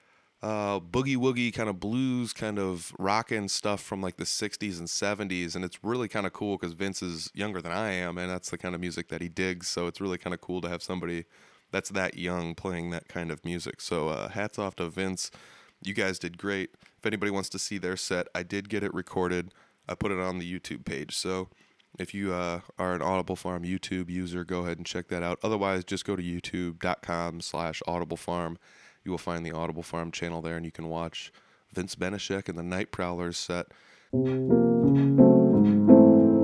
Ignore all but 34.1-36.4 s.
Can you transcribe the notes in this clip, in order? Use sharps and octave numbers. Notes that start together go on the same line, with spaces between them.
C3
F3 A#3
C#3
F#3 A3 C4
G#2
E3 A3 C4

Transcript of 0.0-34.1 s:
uh, boogie woogie kind of blues, kind of rockin' stuff from like the 60s and 70s. And it's really kind of cool because Vince is younger than I am, and that's the kind of music that he digs. So it's really kind of cool to have somebody that's that young playing that kind of music. So uh, hats off to Vince. You guys did great. If anybody wants to see their set, I did get it recorded. I put it on the YouTube page. So if you uh, are an Audible Farm YouTube user, go ahead and check that out. Otherwise, just go to youtube.com slash Audible Farm. You will find the Audible Farm channel there, and you can watch Vince Beneshek and the Night Prowlers set.